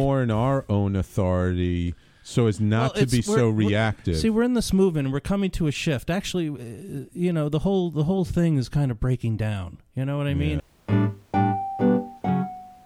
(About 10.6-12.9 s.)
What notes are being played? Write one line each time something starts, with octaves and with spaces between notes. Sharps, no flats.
A2 G3 D4
A2 G3 D4 G5
B2 G3 B3 D4
C#3 F#3 C#4 F#5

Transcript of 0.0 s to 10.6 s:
more in our own authority so as not Well, to be so reactive? See, we're in this movement, and we're coming to a shift. Actually, uh, you know, the whole the whole thing is kind of breaking down. You know what I mean?